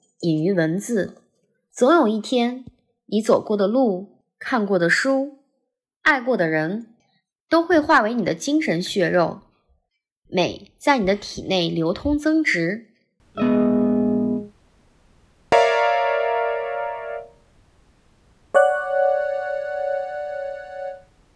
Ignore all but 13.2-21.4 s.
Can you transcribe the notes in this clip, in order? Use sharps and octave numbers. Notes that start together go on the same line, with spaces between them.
A#1 G#3 B3 D#5 E5
A#4 C#5 D5 E5 F5 A#5
C#5 D5 F#5 F#6